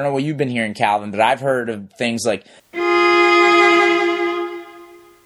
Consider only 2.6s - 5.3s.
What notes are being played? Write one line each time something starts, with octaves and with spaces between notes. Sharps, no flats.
F4 G#4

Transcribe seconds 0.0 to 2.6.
know what you've been hearing, Calvin, but I've heard of things like,